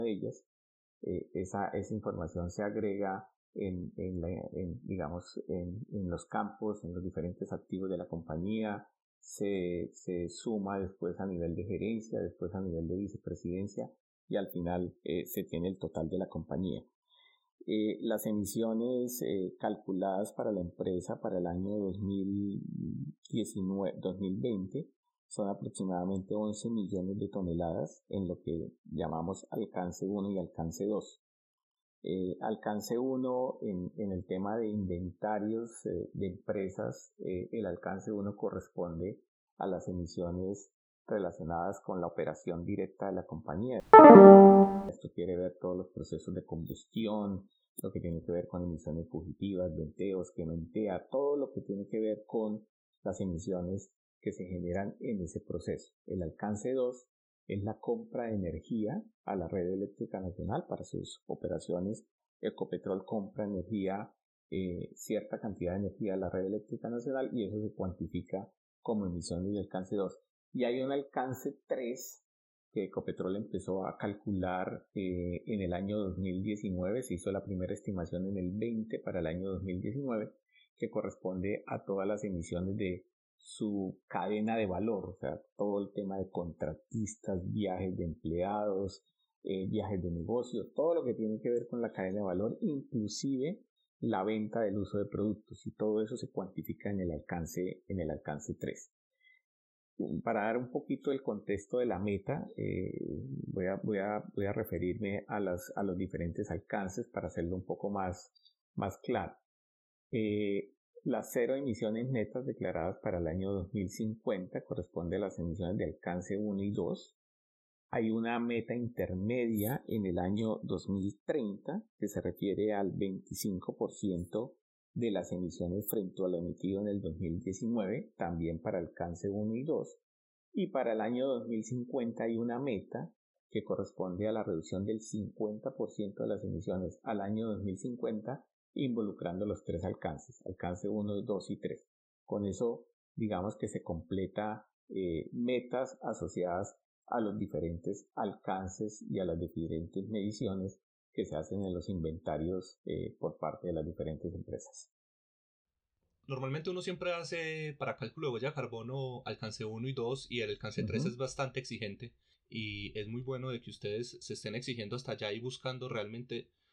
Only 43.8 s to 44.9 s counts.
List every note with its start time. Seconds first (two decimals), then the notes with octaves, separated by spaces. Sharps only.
43.93 A4
43.99 D#4
44.04 D4
44.10 A#3
44.15 G3